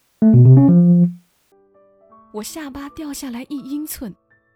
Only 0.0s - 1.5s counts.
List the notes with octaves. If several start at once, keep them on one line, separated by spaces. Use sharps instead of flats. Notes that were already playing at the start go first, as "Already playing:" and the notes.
A3
B2
C3
C#4
F3